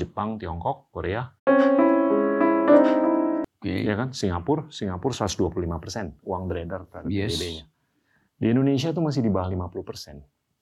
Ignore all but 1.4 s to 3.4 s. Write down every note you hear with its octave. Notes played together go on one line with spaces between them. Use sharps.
C4 C#4
E4
G#3
E4
D4
C4 D#4
E4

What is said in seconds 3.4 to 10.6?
okay. ya kan? Singapura, Singapura 125 persen uang beredar terhadap yes. PDB-nya. Di Indonesia itu masih di bawah 50 persen.